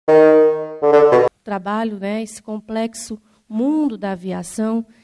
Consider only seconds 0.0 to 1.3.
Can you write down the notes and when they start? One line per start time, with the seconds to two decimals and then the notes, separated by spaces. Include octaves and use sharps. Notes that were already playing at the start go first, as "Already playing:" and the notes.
0.08 D#3
0.83 D3
0.93 D3
1.12 B2